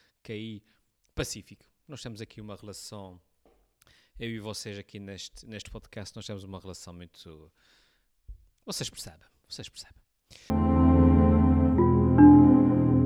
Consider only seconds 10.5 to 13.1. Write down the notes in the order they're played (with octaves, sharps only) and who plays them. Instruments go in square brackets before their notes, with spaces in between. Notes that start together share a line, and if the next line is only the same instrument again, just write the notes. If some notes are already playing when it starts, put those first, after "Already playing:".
Already playing: [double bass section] E2 D3 A3 C4
[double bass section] E2 B2 G#3 C4 [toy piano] F4
[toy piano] D4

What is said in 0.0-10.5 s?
cair. Pacífico. Nós temos aqui uma relação, eu e vocês aqui neste, neste podcast, nós temos uma relação muito. Vocês percebem, vocês percebem.